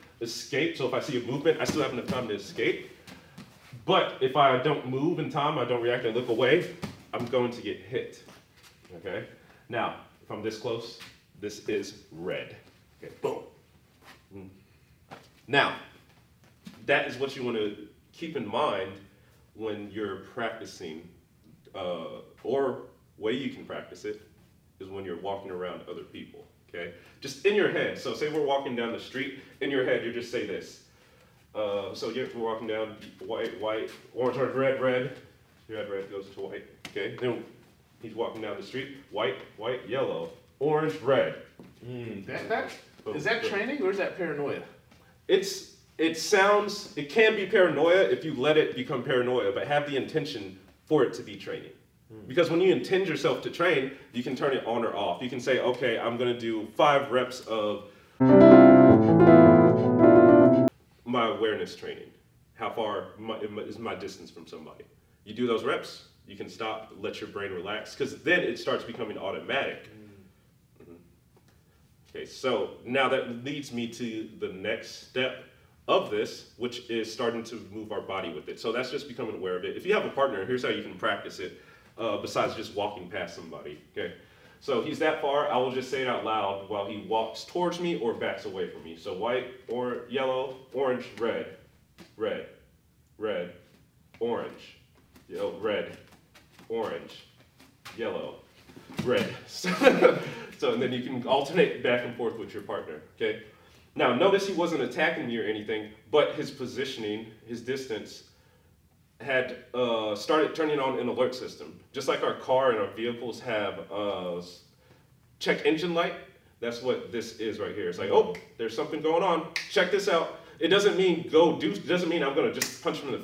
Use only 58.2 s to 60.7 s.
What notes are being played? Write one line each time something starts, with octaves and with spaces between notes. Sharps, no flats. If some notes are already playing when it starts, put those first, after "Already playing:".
Already playing: C3
G3 D4
E4
C4 F4
C3
A2
E3
F4
B3 E4
A2
B2
B3
E4
D4 F4
F4
B2
D4
C3 E4